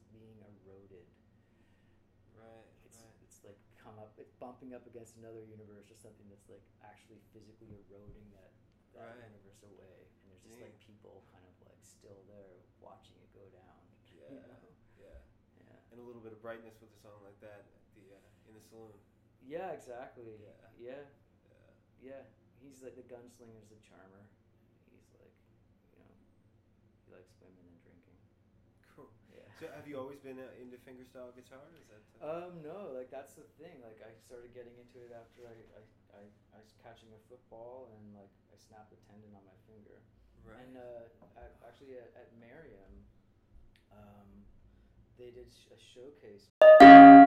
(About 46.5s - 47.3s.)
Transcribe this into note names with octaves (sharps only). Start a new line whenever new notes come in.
D#5
C#4 G4 F5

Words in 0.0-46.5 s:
being eroded. Right. It's right. it's like come up, it's bumping up against another universe or something that's like actually physically eroding that that Right. universe away, and there's just like people kind of like still there watching it go down. Yeah. You know? And a little bit of brightness with a song like that at the uh, in the saloon. Yeah, exactly. Yeah. Yeah. Yeah. Yeah. He's like the gunslinger's the charmer. He's like, you know, he likes women and drinking. Cool. Yeah. So, have you always been uh, into fingerstyle guitar? Is that? Uh, Um, no, like that's the thing. Like I started getting into it after I, I, I, I was catching a football and like I snapped a tendon on my finger. right. And uh, at, actually at, at Merriam, um, they did a showcase